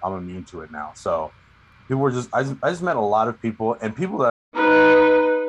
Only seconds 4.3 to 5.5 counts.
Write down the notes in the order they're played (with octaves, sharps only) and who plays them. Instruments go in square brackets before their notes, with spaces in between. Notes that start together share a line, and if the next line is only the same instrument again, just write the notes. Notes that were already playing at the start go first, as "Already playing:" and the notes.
[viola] D#4 B4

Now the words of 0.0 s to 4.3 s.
I'm immune to it now. So people were just I, just I just met a lot of people and people that